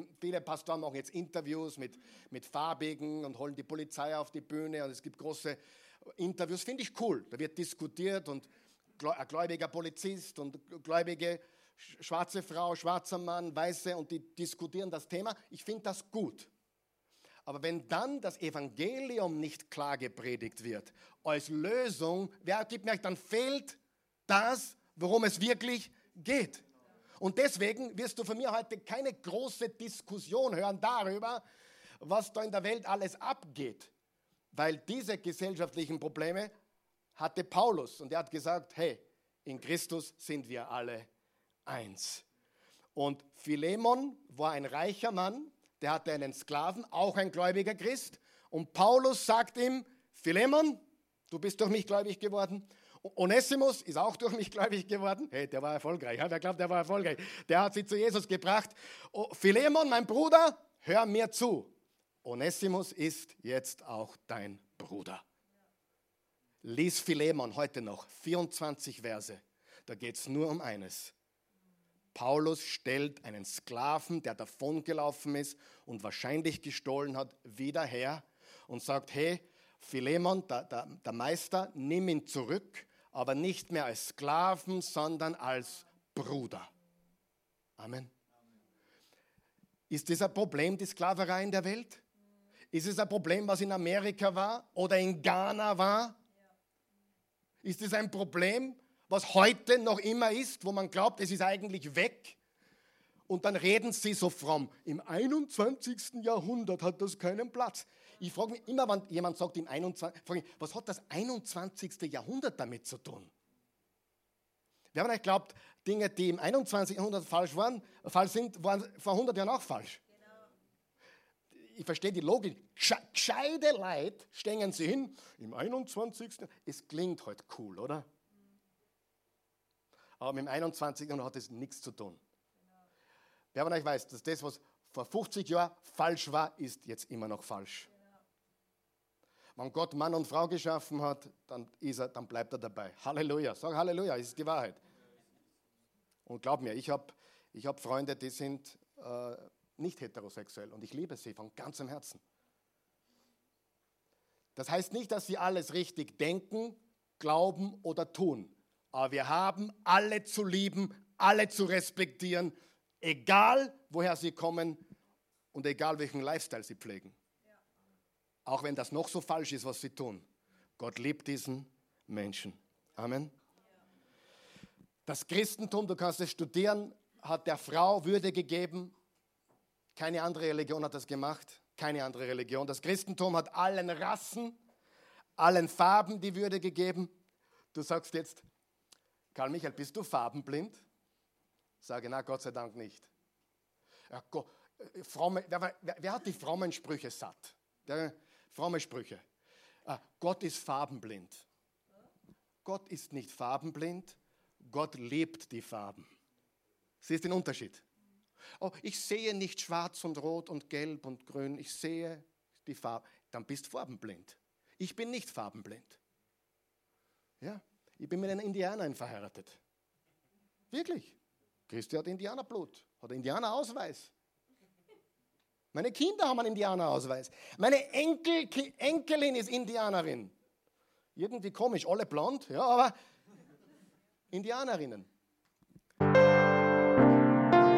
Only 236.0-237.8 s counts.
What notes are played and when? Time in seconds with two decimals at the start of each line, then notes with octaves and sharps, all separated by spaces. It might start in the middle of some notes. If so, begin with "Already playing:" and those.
Already playing: G2 D3 G3
236.15 C5
236.97 C3 A#3 D4
237.53 F4